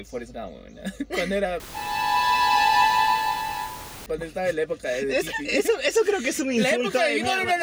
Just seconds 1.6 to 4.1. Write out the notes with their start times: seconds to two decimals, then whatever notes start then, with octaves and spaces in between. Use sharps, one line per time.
1.76 G#5 A5 B5